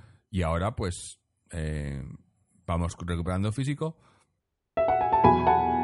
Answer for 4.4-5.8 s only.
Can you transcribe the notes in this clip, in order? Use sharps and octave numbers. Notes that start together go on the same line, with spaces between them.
E5
F#5
G#5
A5
E2 B2 F#3 G#5 B5
F#5 A5